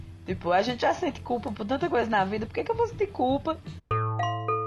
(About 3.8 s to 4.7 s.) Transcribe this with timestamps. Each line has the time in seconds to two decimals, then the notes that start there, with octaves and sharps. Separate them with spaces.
3.91 A2 A4
4.19 F5 C6
4.48 A4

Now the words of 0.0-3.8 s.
Tipo, a gente já sente culpa por tanta coisa na vida, por que, que eu vou sentir culpa?